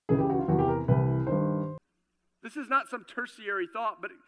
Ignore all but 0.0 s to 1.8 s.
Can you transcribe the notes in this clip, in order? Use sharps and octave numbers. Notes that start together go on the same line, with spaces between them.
C#2 C#3 E3 G#4
G4
F#4
F4
E2 C3 E3 F#4
G4
A#4
C2 C3 E3 B4
G2 D#3 C5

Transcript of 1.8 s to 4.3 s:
This is not some tertiary thought, but